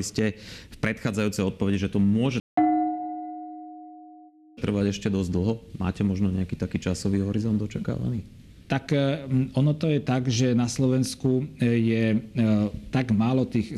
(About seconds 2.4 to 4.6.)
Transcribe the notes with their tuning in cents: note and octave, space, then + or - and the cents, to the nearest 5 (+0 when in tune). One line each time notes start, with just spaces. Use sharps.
D#4 +0 F#5 -40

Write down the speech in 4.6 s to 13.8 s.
trvať ešte dosť dlho. Máte možno nejaký taký časový horizont očakávaný? Tak e, ono to je tak, že na Slovensku e, je e, tak málo tých